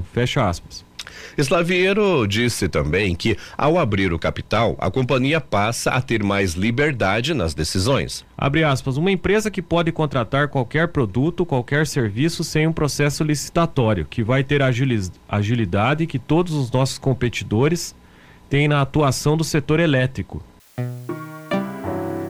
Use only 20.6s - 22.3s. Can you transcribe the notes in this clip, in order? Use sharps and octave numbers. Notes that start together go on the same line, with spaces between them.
B2
D#3 C#6
C#2 C3 G3 E4 D5
G2 E3 F#3